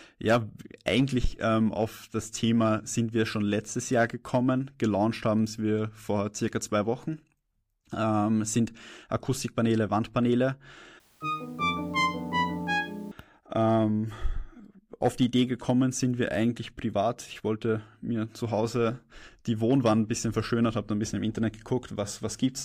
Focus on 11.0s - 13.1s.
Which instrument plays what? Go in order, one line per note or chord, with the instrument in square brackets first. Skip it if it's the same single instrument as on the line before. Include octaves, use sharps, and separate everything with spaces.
[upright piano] D#3 [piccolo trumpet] D#6
[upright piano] B3
[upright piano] F2 [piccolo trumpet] D6
[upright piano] D4
[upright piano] D#3 [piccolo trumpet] C6
[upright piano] B3
[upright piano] F2 [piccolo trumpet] B5
[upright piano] D4
[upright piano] F3 [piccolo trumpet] G#5
[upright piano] G#3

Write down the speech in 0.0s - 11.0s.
ja, eigentlich ähm, auf das Thema sind wir schon letztes Jahr gekommen. Gelauncht haben wir vor circa zwei Wochen. Ähm, sind Akustikpaneele, Wandpaneele.